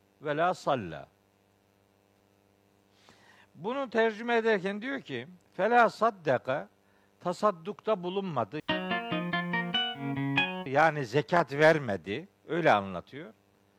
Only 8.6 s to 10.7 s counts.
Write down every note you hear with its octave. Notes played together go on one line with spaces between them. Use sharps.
F#3 D#4
A#3 F4
F3 D#4
F3 F4
A#3 A#4
A#3 F#5
C#3
C#3
F#3 G#5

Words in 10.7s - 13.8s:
Yani zekat vermedi. Öyle anlatıyor.